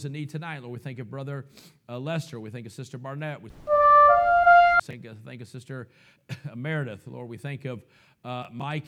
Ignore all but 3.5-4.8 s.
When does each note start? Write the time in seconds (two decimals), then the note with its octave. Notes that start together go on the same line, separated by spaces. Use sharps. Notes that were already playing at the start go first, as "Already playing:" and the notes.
3.70 D5
4.09 F5
4.46 F5